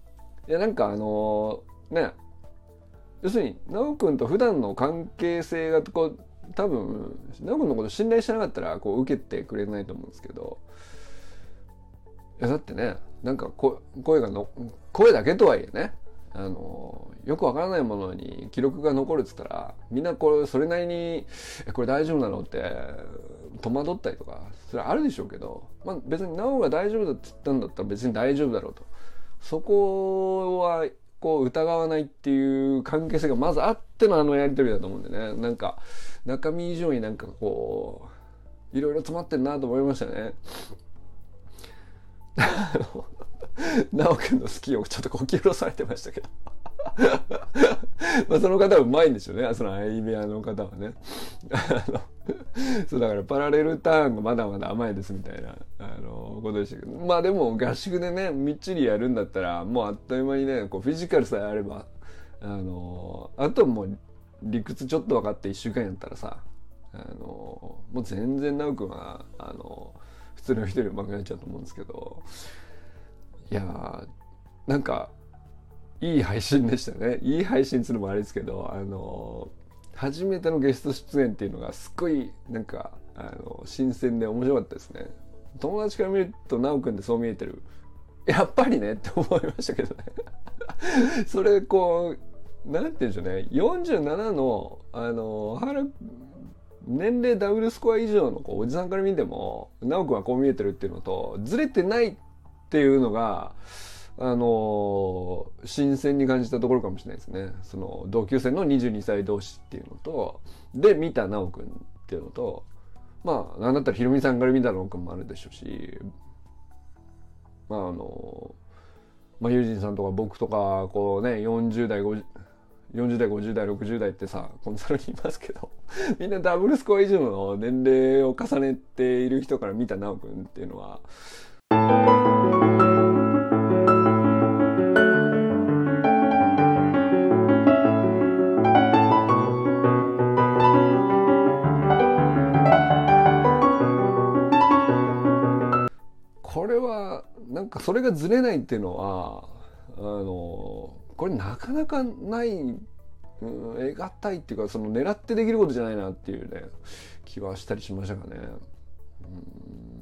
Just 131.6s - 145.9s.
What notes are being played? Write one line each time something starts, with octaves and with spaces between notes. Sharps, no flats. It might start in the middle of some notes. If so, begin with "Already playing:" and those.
A2 A5
B3 G5
A5
B3 B5
A2 B5
F#3
C#6
A2
F#3 E6
A2
C#4
C#4
A2
F#3
A2 E6
A2
C#4
A2
C#4
F#3
A3 F#6
D3
A3
G2
D3
C#4
A3 G5
C#4
G5
G2
D3 G5
G2
C#4
F#3
A2
C#4
C#4 E5
A2
F#3
C#4
F#3
A2
G5
C#4 F#5
A2 A5
A2 B5
B2 C#6
B2
C#4
B2
B2
B2
B2 B5
B2 A5
B5
C#4
G3
G3
C#4
C#3
D2
G3
F#5
B3 G5
D2
C#3
D2 G5
E5
D2 F#5
D2 F#5
G3 G5
D2 F#5
B3 B5
C#4 C#6
B2
G3
B2
C#4
C#4 A5
B5
C#4 C#6
B2
B2
C#4
B2
B2
E6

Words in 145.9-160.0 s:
これはなんかそれがずれないっていうのはあのこれなかなかない、うん、得難いっていうかその狙ってできることじゃないなっていうね気はしたりしましたかね。う